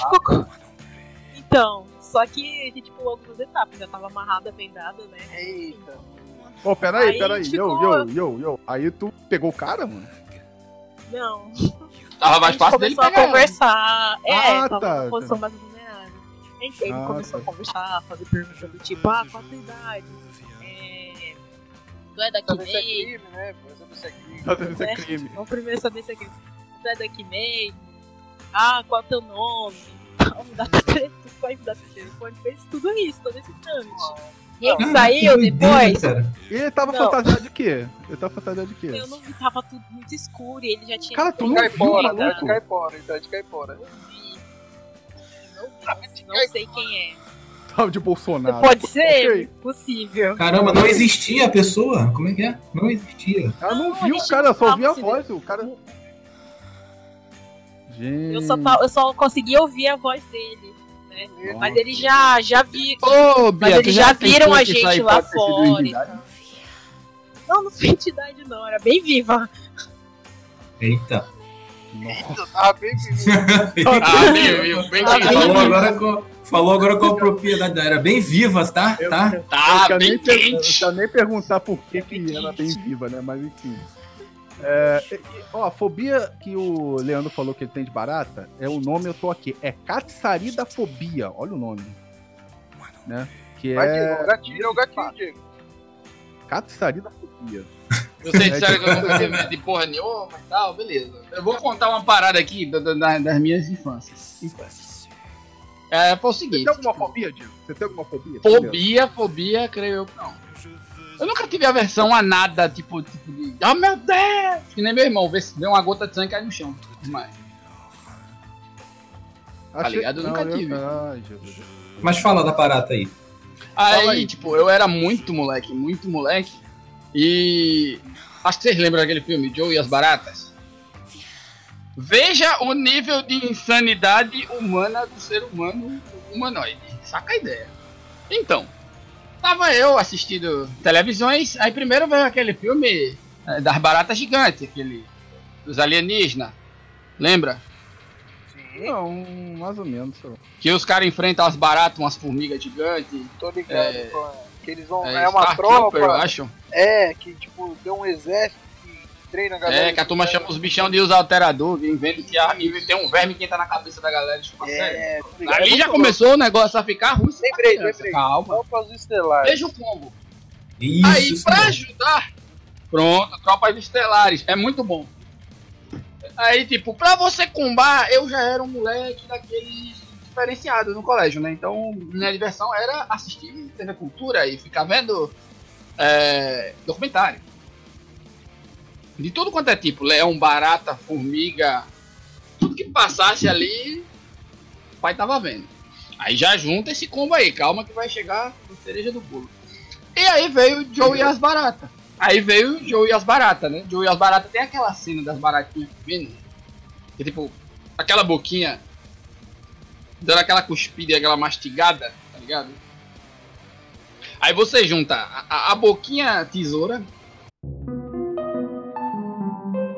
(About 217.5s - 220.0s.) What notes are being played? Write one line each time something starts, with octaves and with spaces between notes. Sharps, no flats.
C#2
B3
F4
D#5
B3
A5
G#3
G3
C5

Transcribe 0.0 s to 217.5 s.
ficou Então, só que a gente pulou algumas etapas, já tava amarrada, vendada, né? Eita. Pô, peraí, Aí peraí. Yo, ficou- yo, yo, yo. Aí tu pegou o cara, mano? Não. Tava mais fácil dele começou a pegar. conversar. É, Ah, tava tá, posição tá. mais ele começou tá. a conversar, fazer perguntas do tipo, ah, qual a tua idade? É, tu é daqui Saber se é mesmo? crime, né? Saber se é crime. Isso É. é crime. Vamos primeiro saber se é crime. Tu é daqui mesmo? Ah, qual é o teu nome? Tal, me dá teu telefone, me dá teu telefone. Fez tudo isso, todo esse trâmite. E ele saiu depois. cara. E ele tava Não. fantasiado de quê? Ele tava fantasiado de quê? Eu não vi, tava tudo muito escuro e ele já tinha. Cara, tu não Caipora, viu, né? maluco? Caipora, então é de caipora. Não. Não, sei quem é. Tava de Bolsonaro. Pode ser? Ok. Possível. Caramba, não existia a pessoa? Como é que é? Não existia. Ela não, Não, viu, gente cara, só ouviu a voz. O cara. Gente. Eu só, eu só consegui ouvir a voz dele. Nossa. Mas ele já, já vi. Ô, Mas eles já pensou viram a gente lá fora. entidade? Não, não foi entidade, não. Era bem viva. Eita. Eu tava bem vivo. Ah, bem, viu, bem vivo. bem falou, vivo. agora com, falou agora com a propriedade. Era bem vivas, tá? Eu- tá? eu- Tá, eu bem eu quente. nem perguntar por que, que ela é bem viva, né? Mas enfim. É, ó, a fobia que o Leandro falou que ele tem de barata, é o nome, eu tô aqui. É Catssaridafobia. Olha o nome. Né? Que Vai, é Diego, o gatilho, é o gatilho, Diego. Catssaridafobia. Vocês disseram que eu nunca tive medo de porra nenhuma e tal, beleza. Eu vou contar uma parada aqui da- da- da- das minhas infâncias. É, foi o Você seguinte. tem alguma fobia, Diego? Você tem alguma fobia? Fobia, fobia, creio eu que não. Eu nunca tive aversão a nada, tipo, tipo de. Oh meu Deus! Que nem meu irmão, vê, vê uma gota de sangue e cai no chão. Mas, Achei- ligado? Eu nunca Não, tive. Ai, Jesus. Mas fala da parata aí. aí, aí. tipo, eu era muito moleque, muito moleque. E. Acho que vocês lembram daquele filme, Joe e as Baratas? Veja o nível de insanidade humana do ser humano humanoide. Saca a ideia. Então, tava eu assistindo televisões, aí primeiro veio aquele filme eh, das baratas gigantes, aquele dos alienígenas. Lembra? Sim, Não, mais ou menos. Que os caras enfrentam as baratas, umas formigas gigantes. tô ligado. É. Que eles vão. É, É, uma Star Trooper, eu tropa. acho. É, que tipo, tem um exército que treina a galera. É, que a turma chama os bichão de usar alterador, que inventa que a e tem um verme que entra na cabeça da galera. Tipo, sério. É, tô ligado. Ali É já começou o negócio a ficar ruim. Lembrei, criança. lembrei. Calma. louco. Tropas estelares. Veja o combo. Isso, Aí, isso pra mesmo. ajudar, pronto, Tropas Estelares, é muito bom. Aí, tipo, pra você combar, eu já era um moleque daqueles diferenciados no colégio, né? Então, minha diversão era assistir TV Cultura e ficar vendo é, documentário. De tudo quanto é tipo, leão, barata, formiga, tudo que passasse ali, o pai tava vendo. Aí já junta esse combo aí, calma que vai chegar no cereja do bolo. E aí veio Joe e as baratas. Aí veio Joe e as baratas, né? Joe e as baratas tem aquela cena das baratinhas vindo. Que tipo, aquela boquinha dando aquela cuspida e aquela mastigada, tá ligado? Aí você junta a, a- boquinha tesoura